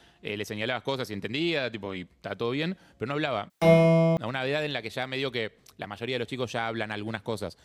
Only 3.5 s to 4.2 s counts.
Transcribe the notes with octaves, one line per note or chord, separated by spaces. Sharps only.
E3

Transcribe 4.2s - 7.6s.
A una edad en la que ya medio que la mayoría de los chicos ya hablan algunas cosas.